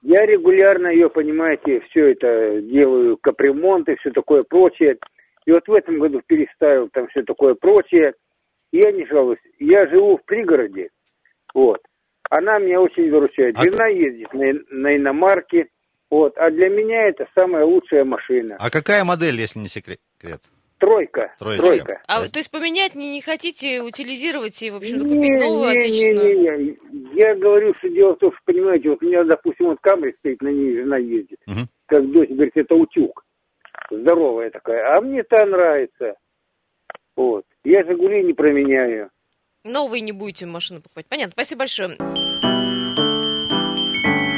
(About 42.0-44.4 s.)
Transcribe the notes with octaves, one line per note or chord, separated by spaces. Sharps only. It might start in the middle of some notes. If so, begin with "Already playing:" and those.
Already playing: E3 G3 C#4
G7
B2 G3 B3 E4 G4 F#7
D3 A3 D4 A4 G7
G7
E3 G3 B3 D4 G7
G7
C#7
G2 D3 A3 C#4 B6